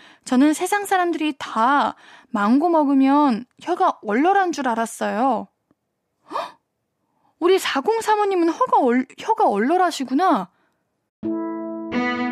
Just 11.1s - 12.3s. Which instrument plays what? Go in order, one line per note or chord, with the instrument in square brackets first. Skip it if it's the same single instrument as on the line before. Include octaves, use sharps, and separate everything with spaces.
[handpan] A3 E4
[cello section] B3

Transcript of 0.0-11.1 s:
저는 세상 사람들이 다 망고 먹으면 혀가 얼얼한 줄 알았어요. 헉? 우리 4035님은 혀가, 얼, 혀가 얼얼하시구나.